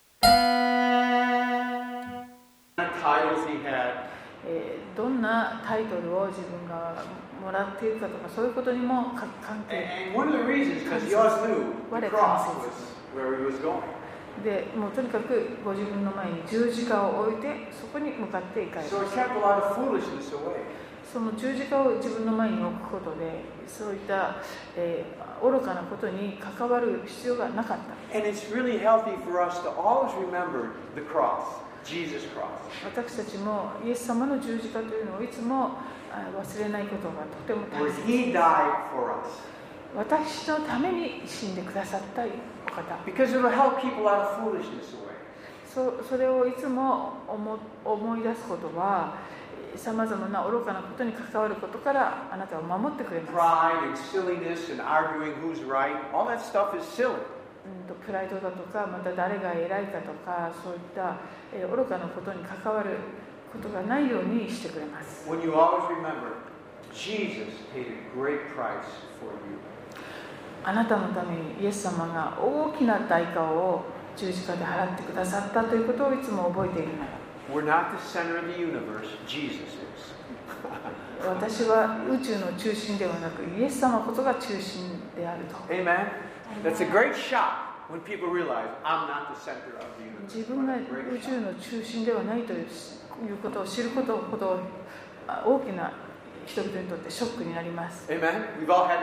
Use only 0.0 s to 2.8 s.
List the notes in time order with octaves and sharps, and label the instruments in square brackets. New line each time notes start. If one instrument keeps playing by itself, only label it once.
[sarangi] B3 [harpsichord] F5